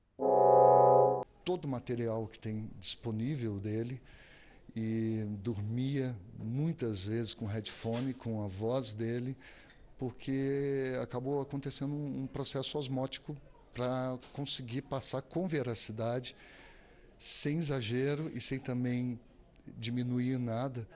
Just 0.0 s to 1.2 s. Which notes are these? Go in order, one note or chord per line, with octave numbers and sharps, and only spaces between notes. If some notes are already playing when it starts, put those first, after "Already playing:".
C2 C3 F#3 G#4 B4